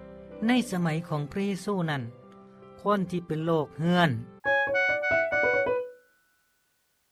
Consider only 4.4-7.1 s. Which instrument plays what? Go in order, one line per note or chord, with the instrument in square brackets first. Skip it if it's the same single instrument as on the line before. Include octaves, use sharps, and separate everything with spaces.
[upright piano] C#5 [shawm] G#5
[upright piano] C#5
[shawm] F#5
[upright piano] D5
[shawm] F#5
[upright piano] E5
[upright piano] D5 [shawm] F#5
[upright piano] B4
C#5
B4